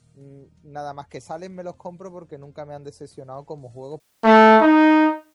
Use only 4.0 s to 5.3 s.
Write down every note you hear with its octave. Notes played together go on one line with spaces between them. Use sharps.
A3
D#4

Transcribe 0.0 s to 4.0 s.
mm, nada más que salen me los compro porque nunca me han decepcionado como juegos